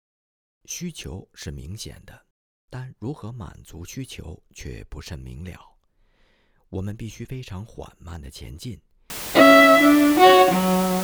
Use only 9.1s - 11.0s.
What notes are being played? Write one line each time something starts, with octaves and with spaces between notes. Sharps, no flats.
C#4 E5
D4
F#4 C#5
F#3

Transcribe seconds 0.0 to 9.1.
需求是明显的。但如何满足需求却不甚明了。我们必须非常缓慢地前进，